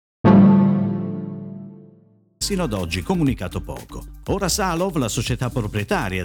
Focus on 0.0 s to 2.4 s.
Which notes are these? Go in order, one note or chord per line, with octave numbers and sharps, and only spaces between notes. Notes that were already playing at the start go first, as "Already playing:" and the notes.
A2 D3 F3 G3 A3